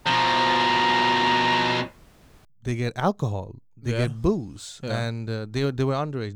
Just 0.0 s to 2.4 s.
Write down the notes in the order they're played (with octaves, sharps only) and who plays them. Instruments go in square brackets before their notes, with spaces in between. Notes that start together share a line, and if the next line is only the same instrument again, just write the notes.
[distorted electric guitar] B2 F3 [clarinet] A#5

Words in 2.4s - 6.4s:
they get alcohol. They Yeah. get booze. Yeah. and uh, they were they were underage.